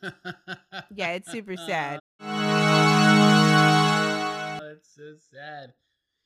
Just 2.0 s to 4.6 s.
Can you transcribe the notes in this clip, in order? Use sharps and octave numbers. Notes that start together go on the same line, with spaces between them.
D#3 G#3 F#5 C#6 E6 F#6